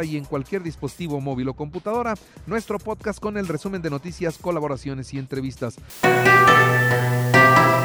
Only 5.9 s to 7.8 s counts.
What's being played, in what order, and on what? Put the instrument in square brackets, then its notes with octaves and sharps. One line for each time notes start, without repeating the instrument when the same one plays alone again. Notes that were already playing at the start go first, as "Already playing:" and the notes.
[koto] B2 F#4
G4
B2 A4
B2
C3 G4
E4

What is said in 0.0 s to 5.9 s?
y en cualquier dispositivo móvil o computadora nuestro podcast con el resumen de noticias, colaboraciones y entrevistas.